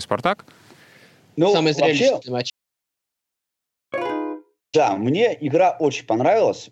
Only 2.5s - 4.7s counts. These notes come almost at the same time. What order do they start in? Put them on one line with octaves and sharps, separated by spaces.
C#5 F4 B4 G#4 D#4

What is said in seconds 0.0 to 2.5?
«Спартак». Ну, Самый вообще, матч.